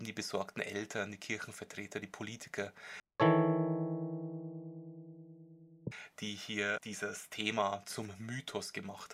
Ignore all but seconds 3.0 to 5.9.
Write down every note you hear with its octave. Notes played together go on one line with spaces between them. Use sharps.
D#3 E3 A4 C#5